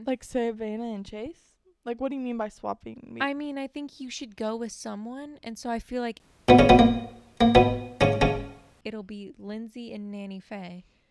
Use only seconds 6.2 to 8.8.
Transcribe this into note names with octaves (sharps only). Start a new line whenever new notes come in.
B2 B3
C#3 C#4
B2 B3
A#3
A#3
B2 B3
C#3 C#4
C#3 C#4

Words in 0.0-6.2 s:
Like Savannah and Chase? Like what do you mean by swapping? week- I mean, I think you should go with someone, and so I feel like